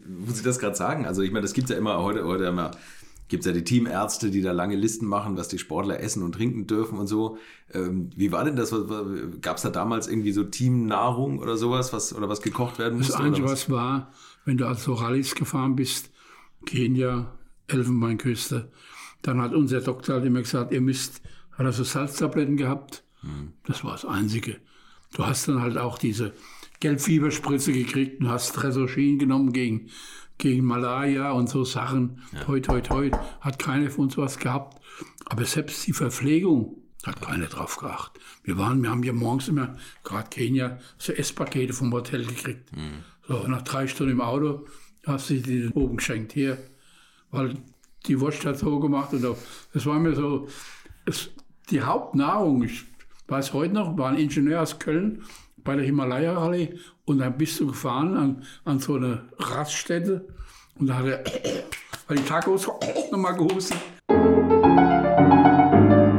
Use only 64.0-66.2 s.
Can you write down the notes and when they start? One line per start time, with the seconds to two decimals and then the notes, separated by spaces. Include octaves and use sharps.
64.09 F2 F3 A3 C#4 G#4
64.22 A4
64.36 G#4
64.50 A4
64.63 C#2 C#3 F3 G#5
64.77 F#5
64.90 F5
65.04 D5
65.17 F#1 F#2 D3 F#5
65.31 G#5
65.45 F#5
65.59 F#5
65.72 G#1 G#2 F#3 A3 D4 F5
65.90 D5